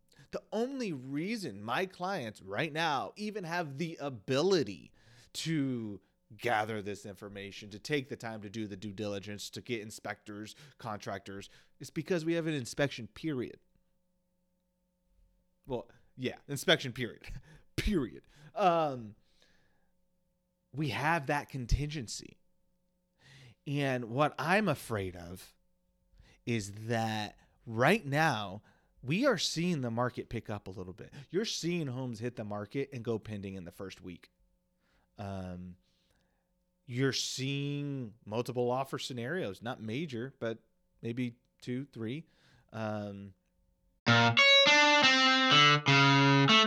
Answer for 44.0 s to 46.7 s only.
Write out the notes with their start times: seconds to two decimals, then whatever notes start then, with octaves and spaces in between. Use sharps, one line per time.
44.08 A#2
44.39 C#5
44.67 D4
45.03 C4
45.51 D3
45.88 C#3
46.49 A3